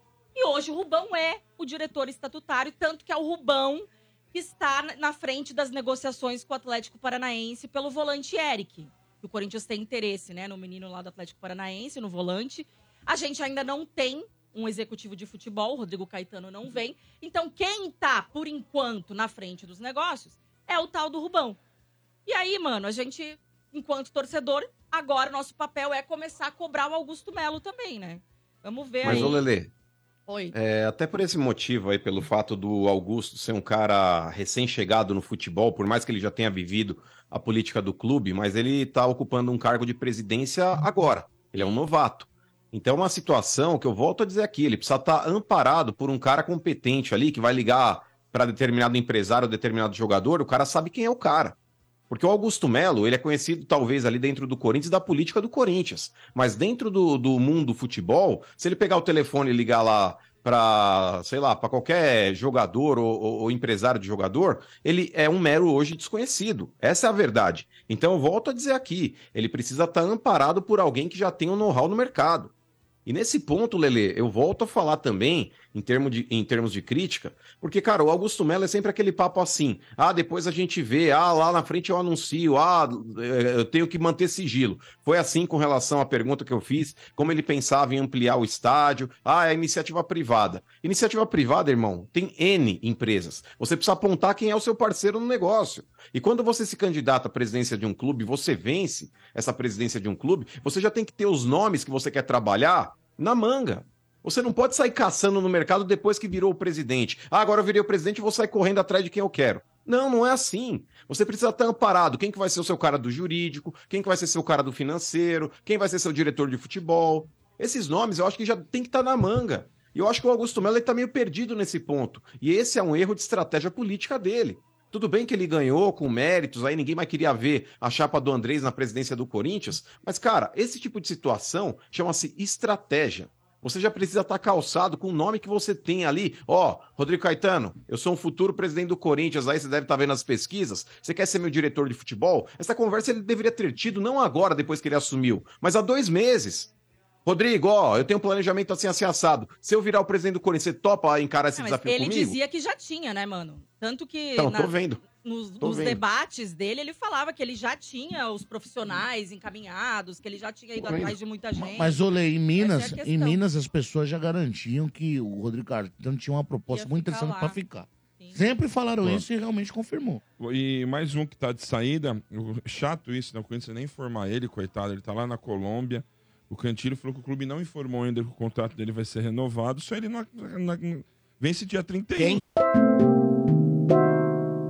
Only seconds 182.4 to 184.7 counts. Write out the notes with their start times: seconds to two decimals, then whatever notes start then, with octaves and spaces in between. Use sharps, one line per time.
182.57 C5 E5
182.74 A3 B3 C4
183.00 C3 A#3 G4
183.48 D#3
183.89 D#4 F#4 C5 E5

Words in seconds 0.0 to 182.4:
E hoje o Rubão é o diretor estatutário, tanto que é o Rubão que está na frente das negociações com o Atlético Paranaense pelo volante Eric. O Corinthians tem interesse, né, no menino lá do Atlético Paranaense, no volante. A gente ainda não tem um executivo de futebol, o Rodrigo Caetano não vem. Então, quem tá, por enquanto, na frente dos negócios é o tal do Rubão. E aí, mano, a gente, enquanto torcedor, agora o nosso papel é começar a cobrar o Augusto Melo também, né? Vamos ver Mas, aí. ô Lelê, Oi. É, até por esse motivo aí, pelo fato do Augusto ser um cara recém-chegado no futebol, por mais que ele já tenha vivido a política do clube, mas ele tá ocupando um cargo de presidência agora. Ele é um novato. Então é uma situação que eu volto a dizer aqui, ele precisa estar amparado por um cara competente ali, que vai ligar para determinado empresário ou determinado jogador, o cara sabe quem é o cara. Porque o Augusto Melo, ele é conhecido talvez ali dentro do Corinthians da política do Corinthians. Mas dentro do, do mundo do futebol, se ele pegar o telefone e ligar lá para, sei lá, para qualquer jogador ou, ou- ou empresário de jogador, ele é um mero hoje desconhecido. Essa é a verdade. Então eu volto a dizer aqui, ele precisa estar amparado por alguém que já tem um know-how no mercado. E nesse ponto, Lele, eu volto a falar também, em, termo de, em termos de crítica, porque, cara, o Augusto Melo é sempre aquele papo assim: ah, depois a gente vê, ah, lá na frente eu anuncio, ah, eh, eu tenho que manter sigilo. Foi assim com relação à pergunta que eu fiz, como ele pensava em ampliar o estádio, ah, é iniciativa privada. Iniciativa privada, irmão, tem N empresas. Você precisa apontar quem é o seu parceiro no negócio. E quando você se candidata à presidência de um clube, você vence essa presidência de um clube, você já tem que ter os nomes que você quer trabalhar na manga. Você não pode sair caçando no mercado depois que virou o presidente. Ah, agora eu virei o presidente e vou sair correndo atrás de quem eu quero. Não, não é assim. Você precisa estar amparado. Quem que vai ser o seu cara do jurídico? Quem que vai ser seu cara do financeiro? Quem vai ser seu diretor de futebol? Esses nomes eu acho que já tem que estar na manga. E eu acho que o Augusto Melo está meio perdido nesse ponto. E esse é um erro de estratégia política dele. Tudo bem que ele ganhou com méritos, aí ninguém mais queria ver a chapa do Andrés na presidência do Corinthians, mas cara, esse tipo de situação chama-se estratégia. Você já precisa estar calçado com o nome que você tem ali. Ó, Rodrigo Caetano, eu sou um futuro presidente do Corinthians, aí você deve estar vendo as pesquisas. Você quer ser meu diretor de futebol? Essa conversa ele deveria ter tido não agora, depois que ele assumiu, mas há dois meses. Rodrigo, ó, eu tenho um planejamento assim, assim, assado. Se eu virar o presidente do Corinthians, você topa encarar esse Não, mas desafio ele comigo? dizia que já tinha, né, mano? Tanto que Então, na- tô vendo. nos, Tô nos vendo. debates dele, ele falava que ele já tinha os profissionais encaminhados, que ele já tinha ido Tô vendo. atrás de muita gente. Mas, olê, em Minas, Essa é em. Minas as pessoas já garantiam que o Rodrigo Caetano tinha uma proposta Ia muito interessante pra ficar. Sempre falaram Pô. isso e realmente confirmou. E mais um que tá de saída, chato isso, não conheço nem informar ele, coitado, ele tá lá na Colômbia. O Cantilho falou que o clube não informou ainda que o contrato dele vai ser renovado, só ele não. na- na- vence dia 31, Quem?